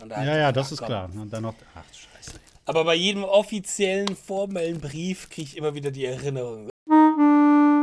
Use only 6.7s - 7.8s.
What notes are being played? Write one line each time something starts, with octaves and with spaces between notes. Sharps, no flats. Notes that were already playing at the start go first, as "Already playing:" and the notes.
D#4
D4